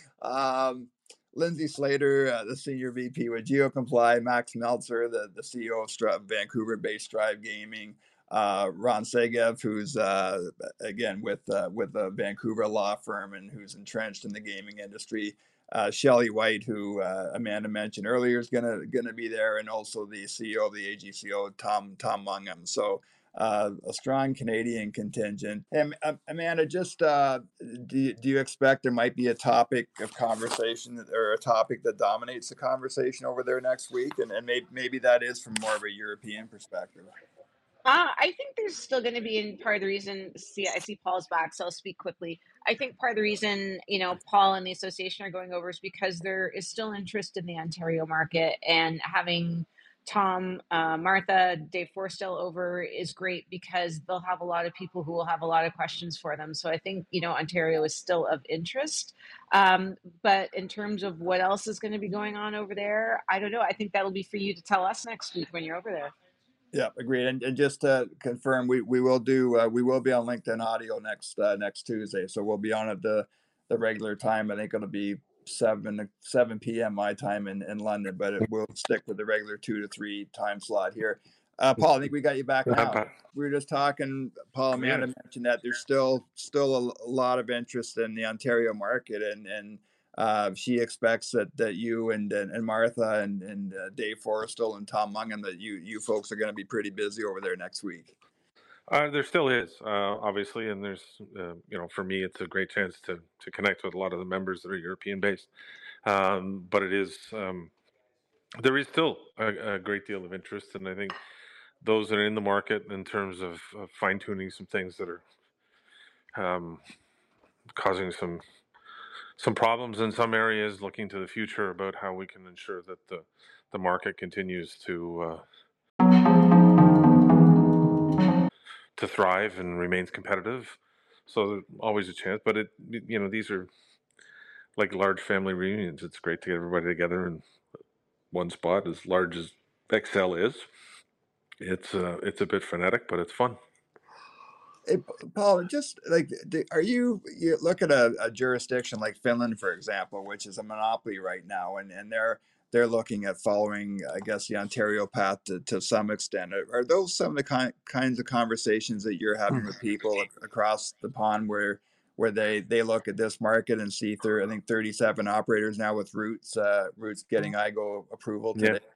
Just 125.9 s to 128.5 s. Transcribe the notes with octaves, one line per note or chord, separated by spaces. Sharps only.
F#3 B3
F3 G#3
F3 D#4
D#3 F3
F3 B3
E3 G#3
D#4
D#3
C4
F#3
F3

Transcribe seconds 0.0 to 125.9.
Um, Lindsay Slater, uh, the senior VP with GeoComply, Max Meltzer, the, the CEO of Vancouver-based Strive Gaming, uh, Ron Segev, who's uh, again with uh, with a Vancouver law firm and who's entrenched in the gaming industry, uh, Shelley White, who uh, Amanda mentioned earlier, is gonna gonna be there, and also the CEO of the AGCO, Tom Tom Mungham. So uh, a strong Canadian contingent. And uh, Amanda, just uh, do do you expect there might be a topic of conversation or a topic that dominates the conversation over there next week, and and maybe maybe that is from more of a European perspective. Uh, I think there's still going to be, in part of the reason. See, I see Paul's back, so I'll speak quickly. I think part of the reason, you know, Paul and the association are going over is because there is still interest in the Ontario market, and having Tom, uh, Martha, Dave Forestell over is great because they'll have a lot of people who will have a lot of questions for them. So I think you know Ontario is still of interest. Um, but in terms of what else is going to be going on over there, I don't know. I think that'll be for you to tell us next week when you're over there. Yeah, agreed. And, and just to confirm, we, we will do uh, we will be on LinkedIn Audio next uh, next Tuesday. So we'll be on at the the regular time. I think it'll be seven seven p.m. my time in, in London, but it will stick with the regular two to three time slot here. Uh, Paul, I think we got you back now. We were just talking. Paul Amanda mentioned that there's still still a, a lot of interest in the Ontario market, and and uh, she expects that that you and and, and Martha and and uh, Dave Forestell and Tom Mungham that you you folks are going to be pretty busy over there next week. Uh, there still is, uh, obviously, and there's, uh, you know, for me, it's a great chance to to connect with a lot of the members that are European based. Um, but it is, um, there is still a, a, great deal of interest, and I think those that are in the market in terms of, of fine tuning some things that are um, causing some some problems in some areas, looking to the future about how we can ensure that the the market continues to uh,